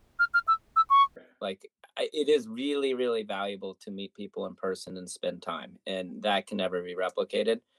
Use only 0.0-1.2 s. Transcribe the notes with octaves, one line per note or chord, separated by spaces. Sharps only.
F6
F6
E6
E6
C#6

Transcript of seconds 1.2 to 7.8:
Right. Like I, it is really really valuable to meet people in person and spend time, and that can never be replicated.